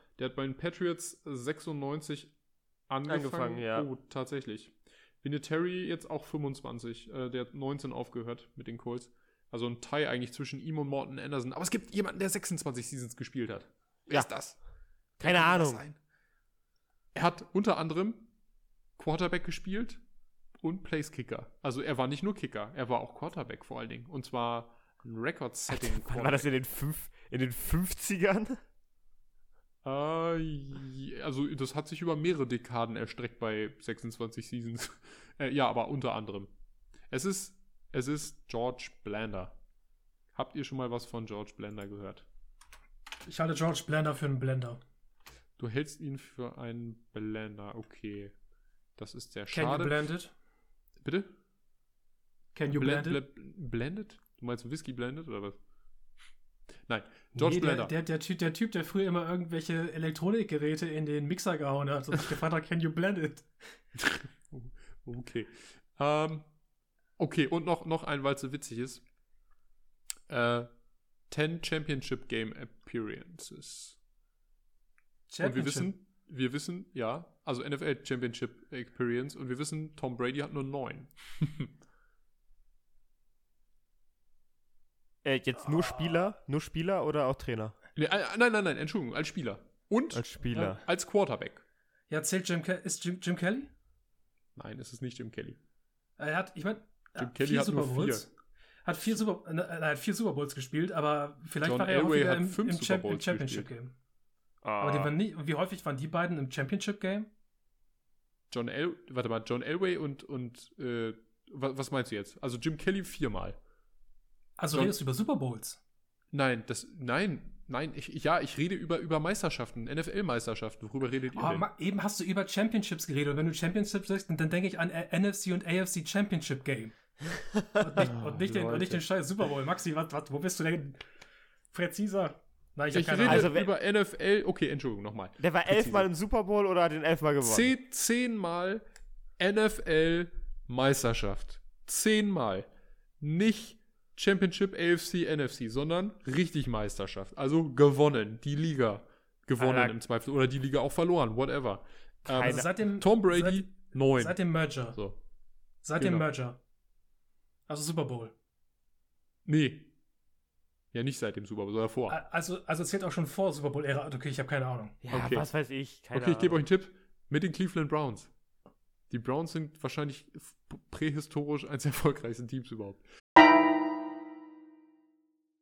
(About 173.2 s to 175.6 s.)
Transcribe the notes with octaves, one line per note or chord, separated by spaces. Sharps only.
D#4 E4 G5 A#5 B5